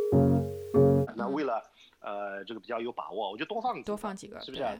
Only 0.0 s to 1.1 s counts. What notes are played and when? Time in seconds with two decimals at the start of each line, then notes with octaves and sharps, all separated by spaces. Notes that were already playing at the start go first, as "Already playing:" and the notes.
Already playing: G#4 A#4
0.12 F#2 C#3 A#3
0.74 F#2 C#3 A#3 G#4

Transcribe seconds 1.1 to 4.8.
那为了呃这个比较有把握，我就多放多放几个，是不是？